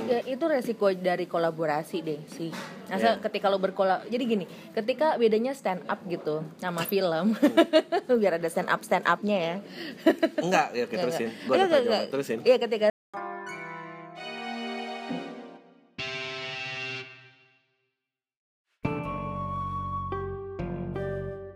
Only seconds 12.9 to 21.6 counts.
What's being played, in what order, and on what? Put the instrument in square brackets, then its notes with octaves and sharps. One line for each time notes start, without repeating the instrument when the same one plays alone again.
[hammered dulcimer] G3 F4
[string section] E3 [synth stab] F#6 C#7 D7
[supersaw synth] A#3 G4 [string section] D#5 F#5
[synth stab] F3 B3 C#4
[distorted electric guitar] G4 E5
[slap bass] C3 E3 A3 [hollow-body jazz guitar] D4 [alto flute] A4
[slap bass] F#1 [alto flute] C#6
[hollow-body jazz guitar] G4
[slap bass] F#1 [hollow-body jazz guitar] F3
[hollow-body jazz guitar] G4 [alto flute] D5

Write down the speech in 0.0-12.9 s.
Ya, itu resiko dari kolaborasi deh sih. Masa yeah. ketika lo berkolab jadi gini ketika bedanya stand up gitu nama film biar ada stand up stand upnya ya. Enggak ya kita terusin. gue enggak, enggak, terusin. iya ketika